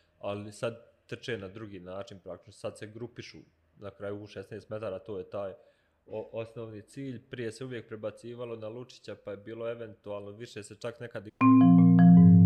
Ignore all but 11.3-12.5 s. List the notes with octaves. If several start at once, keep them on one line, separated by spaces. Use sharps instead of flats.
A#2 C4
F3
A#2
F3
G#2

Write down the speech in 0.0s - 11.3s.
ali sad trče na drugi način praktično. Sad se grupišu na kraju u 16 metara, to je taj o, osnovni cilj. Prije se uvijek prebacivalo na Lučića, pa je bilo eventualno više se čak nekad i